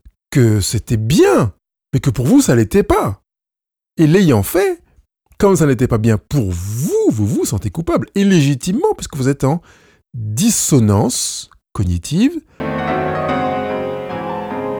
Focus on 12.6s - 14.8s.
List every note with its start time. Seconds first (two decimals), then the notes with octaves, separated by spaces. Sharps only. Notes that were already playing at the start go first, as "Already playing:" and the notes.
Already playing: E2 D#3 A3 C4
12.78 F#5
12.87 F#2 D#3 F#3 C4 E5
13.08 C#5
13.15 D#5
13.28 C#3 G#3 C4 F#5
13.69 C#3 F#3 C4
14.09 G#2 E3 C4 G#5
14.30 A5
14.50 C#3 G#3 C4